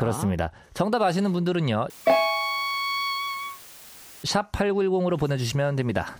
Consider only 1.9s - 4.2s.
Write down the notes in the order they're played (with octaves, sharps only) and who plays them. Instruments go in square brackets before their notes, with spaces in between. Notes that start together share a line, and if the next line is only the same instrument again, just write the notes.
[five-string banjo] E5 G#5 [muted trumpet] C#6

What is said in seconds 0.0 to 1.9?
그렇습니다. 정답 아시는 분들은요.